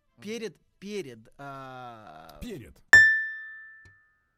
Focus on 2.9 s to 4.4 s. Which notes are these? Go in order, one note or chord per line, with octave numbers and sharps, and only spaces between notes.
A6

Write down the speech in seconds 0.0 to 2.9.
Перед, перед... а, Перед.